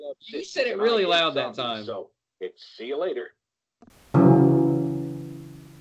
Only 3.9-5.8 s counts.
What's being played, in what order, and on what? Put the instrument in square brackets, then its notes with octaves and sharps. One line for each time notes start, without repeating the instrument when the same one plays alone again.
[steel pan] C#3 E3 F#3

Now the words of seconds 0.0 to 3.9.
He said it really loud that time. So it's see you later.